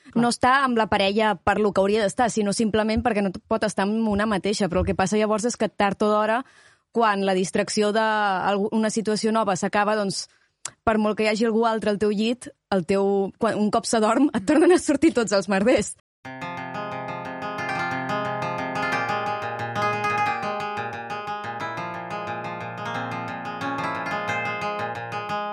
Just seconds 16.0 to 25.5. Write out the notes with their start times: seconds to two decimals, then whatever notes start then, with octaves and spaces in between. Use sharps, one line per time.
16.25 C3
16.41 F3
16.57 C3
16.74 G#3
16.91 C3
17.08 F3
17.25 C3
17.42 G#3
17.58 C3 F4
17.69 G4
17.75 F3 F4
17.91 C3
18.09 G#3
18.25 C3
18.42 F3
18.58 C3
18.75 G#3
18.82 F4
18.92 A#2 G4
19.09 G#3
19.26 G#3
19.42 A#2
19.59 A#2
19.75 G#3
19.82 G#4
19.93 G#3
20.04 G#4
20.10 A#2
20.18 G#4
20.26 A#2 G4
20.43 G#3
20.60 G#3
20.77 A#2
20.93 A#2
21.10 G#3
21.27 G#3
21.44 A#2
21.60 A#2 E4
21.77 F3
21.94 A#2
22.10 G#3
22.27 A#2
22.44 F3
22.60 A#2
22.78 G#3
22.85 A#3
22.94 A#2 C4
23.11 F3
23.28 A#2
23.45 G#3
23.61 A#2 C#4
23.78 F3
23.84 E4
23.95 A#2
24.06 F4
24.11 G#3
24.28 A#2 C5
24.45 G#3
24.61 G#3
24.79 A#2
24.95 A#2
25.12 G#3
25.29 G#3